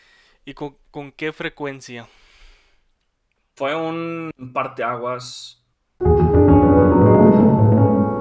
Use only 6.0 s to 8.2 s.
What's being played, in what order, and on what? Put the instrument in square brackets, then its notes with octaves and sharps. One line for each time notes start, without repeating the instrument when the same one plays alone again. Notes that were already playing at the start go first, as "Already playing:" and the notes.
[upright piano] F#4
[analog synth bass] E2 [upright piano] G#4
[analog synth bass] E2 [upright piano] G#4
[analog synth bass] F#2 [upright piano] D4
[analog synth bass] E2 [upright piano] C#4
[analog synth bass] F#2 [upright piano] B3
[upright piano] B3
[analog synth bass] F#2
[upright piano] F#3
[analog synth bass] A2
[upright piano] G#3
[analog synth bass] C#3
[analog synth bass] B2 [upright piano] A3
[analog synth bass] C#3 [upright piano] A3
[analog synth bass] A2 [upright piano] B3
[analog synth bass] A2
[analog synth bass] G#2 [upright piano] C#4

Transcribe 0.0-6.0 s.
y con, qué frecuencia? Fue un parteaguas